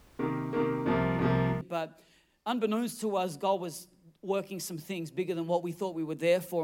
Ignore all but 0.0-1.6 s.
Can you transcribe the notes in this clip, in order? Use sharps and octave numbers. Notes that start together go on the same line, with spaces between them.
C3 D#3 A#3
C3 D#3 A#3
C2 C3 F3 A#3
C2 C3 F3 A#3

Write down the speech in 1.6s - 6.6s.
But unbeknownst to us, God was working some things bigger than what we thought we were there for.